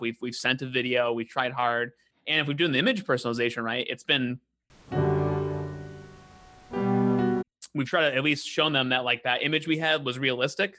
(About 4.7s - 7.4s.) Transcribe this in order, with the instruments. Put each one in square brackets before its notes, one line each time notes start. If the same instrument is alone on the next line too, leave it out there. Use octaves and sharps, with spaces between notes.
[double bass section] F#2 D3 G3 [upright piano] F#4
[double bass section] B2 G3 B3 [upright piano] G4
[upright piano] F#4